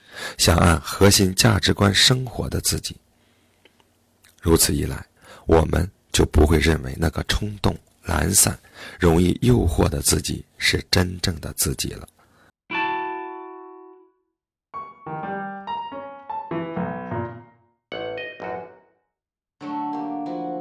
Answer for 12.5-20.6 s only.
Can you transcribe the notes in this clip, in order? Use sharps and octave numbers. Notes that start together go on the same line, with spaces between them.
E4 F#4 A5
C#6
D#3
G3
A#5
C#4
A5
E3
B1
A#2
A1 F#5
D#5
A1 F#2 F#4
D3 F#3 A3
A#3 G4
F3 E4 F#4